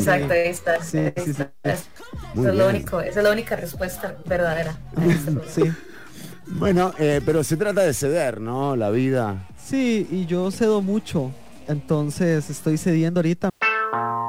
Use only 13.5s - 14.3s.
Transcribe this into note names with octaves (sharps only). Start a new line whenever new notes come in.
A3 A4 C5
A#2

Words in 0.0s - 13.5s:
Exacto, ahí está. Sí, ahí sí, sí. está. Es- eso es lo único, esa es la única respuesta verdadera. a este problema. Sí. Bueno, eh, pero se trata de ceder, ¿no? La vida. Sí, y yo cedo mucho. Entonces estoy cediendo ahorita